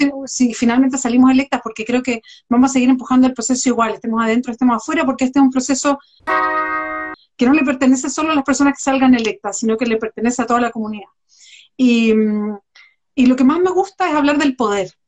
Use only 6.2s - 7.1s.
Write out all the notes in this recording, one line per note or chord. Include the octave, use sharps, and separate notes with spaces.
D#4 F#4 C5 D#5